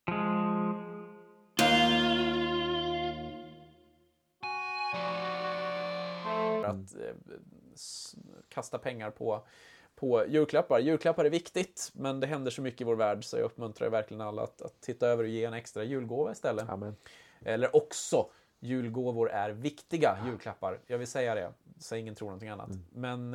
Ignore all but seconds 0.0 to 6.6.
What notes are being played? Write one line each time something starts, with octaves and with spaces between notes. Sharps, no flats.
F3 G#3
D#2 F4
F#4 G#5
F3 G4 D5
A3 C5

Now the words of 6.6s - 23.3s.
att s- kasta pengar på, på julklappar. Julklappar är viktigt, men det händer så mycket i vår värld så jag uppmuntrar verkligen alla att, att titta över och ge en extra julgåva istället. Amen. Eller också, julgåvor är viktiga julklappar. Jag vill säga det, så ingen tror någonting annat. Men